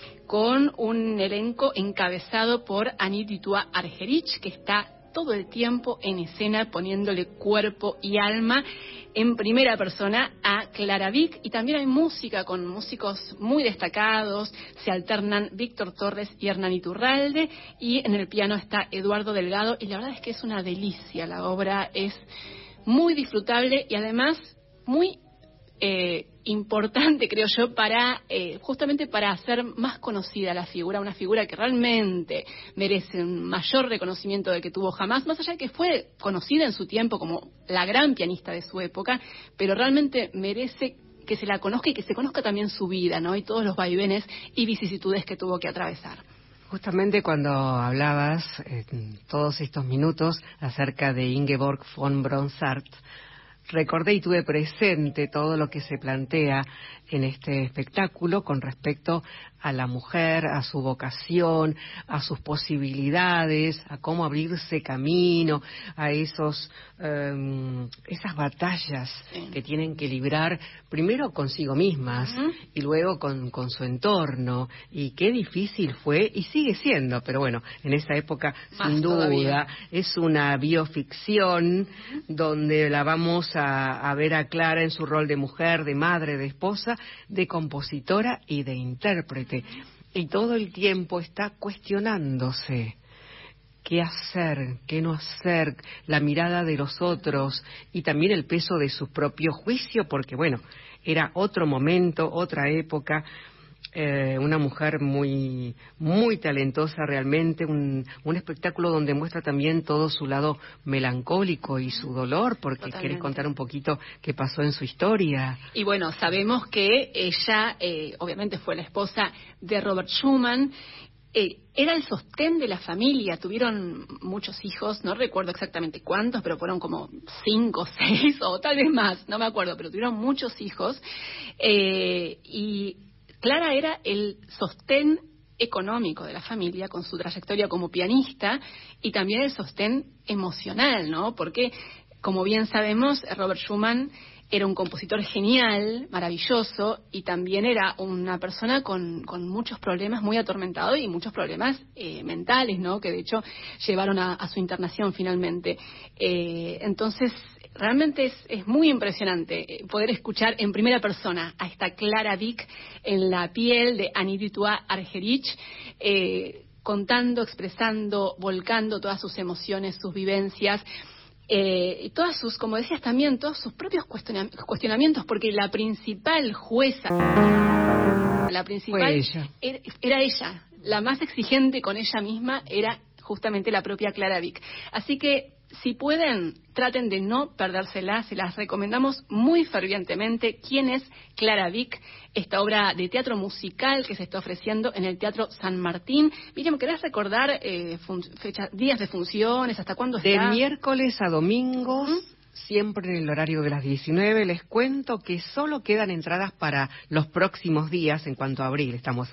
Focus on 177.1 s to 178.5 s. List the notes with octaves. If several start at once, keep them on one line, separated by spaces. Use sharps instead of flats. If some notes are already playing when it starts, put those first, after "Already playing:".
Already playing: F3
D#2
G#3
D#2
D#4
A#2
G3
C#2